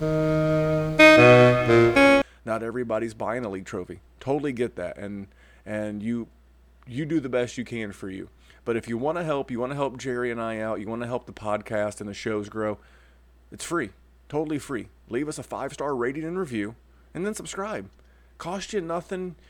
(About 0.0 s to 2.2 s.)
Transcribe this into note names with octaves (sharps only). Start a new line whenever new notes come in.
D#3
D#4
B2
A#2
C#4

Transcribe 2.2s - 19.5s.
Not everybody's buying a league trophy. Totally get that, and and you you do the best you can for you. But if you want to help, you want to help Jerry and I out, you want to help the podcast and the shows grow, it's free, totally free. Leave us a five star rating and review, and then subscribe. Cost you nothing.